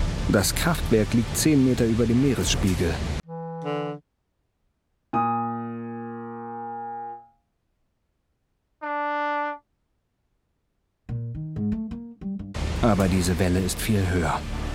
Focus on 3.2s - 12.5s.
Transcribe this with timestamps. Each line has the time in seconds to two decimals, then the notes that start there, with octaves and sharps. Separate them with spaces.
3.26 E3
3.65 D3
5.13 A#2 D#6
8.83 D4
11.09 A#2
11.35 D#3
11.56 G#2
11.72 A3
11.91 A#3
12.21 G3
12.39 G2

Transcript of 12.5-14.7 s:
aber diese Welle ist viel höher.